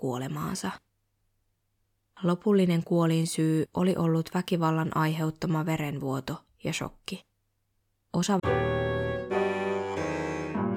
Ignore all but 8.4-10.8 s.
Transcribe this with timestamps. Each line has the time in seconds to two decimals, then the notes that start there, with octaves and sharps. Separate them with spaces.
8.43 D#1 F#3 B3 G4 B4 C#5 D6
9.31 G2 G3 F#4 D#5
9.96 E2 D#3 F#3 A#4 C5
10.55 G2 A#2